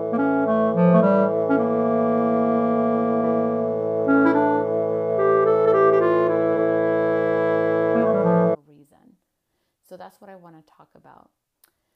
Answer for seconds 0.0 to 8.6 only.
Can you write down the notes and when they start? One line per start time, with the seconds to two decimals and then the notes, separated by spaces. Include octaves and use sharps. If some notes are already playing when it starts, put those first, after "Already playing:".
Already playing: A2 E3
0.13 A#3
0.19 C#4
0.46 A3
0.74 F3
0.93 A3
1.01 G3
1.48 C#4
1.57 A#3
3.23 A2 E3
4.06 C#4
4.26 E4
4.34 D4
5.17 G4
5.45 A4
5.65 A4
5.72 G4
5.92 G4
6.00 F4
6.28 E4
6.56 A2 E3
7.94 A#3
8.04 A3
8.13 G3
8.22 F3